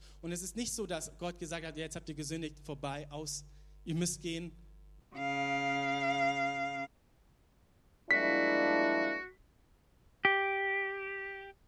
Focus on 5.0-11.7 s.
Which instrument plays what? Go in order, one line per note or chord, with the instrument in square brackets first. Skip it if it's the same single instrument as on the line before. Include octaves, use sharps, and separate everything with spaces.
[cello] C#3 F5
[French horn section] F3 G3 E4 [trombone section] G#3 A#3 D4 [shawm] F#4 [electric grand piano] B6
[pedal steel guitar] G4